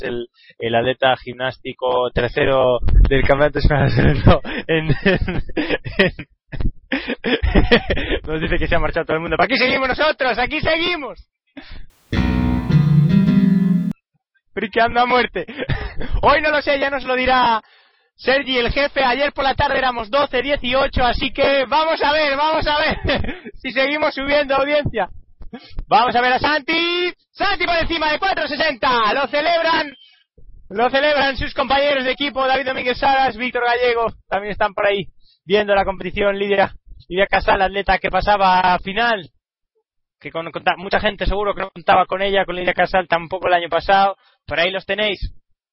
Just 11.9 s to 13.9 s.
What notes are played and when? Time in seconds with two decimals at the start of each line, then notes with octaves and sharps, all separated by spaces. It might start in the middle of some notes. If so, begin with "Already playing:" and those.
12.13 B1 E2 A2
12.70 D3 E3 F3
13.09 E3 G3 G#3
13.26 F3 G3 G#3 B3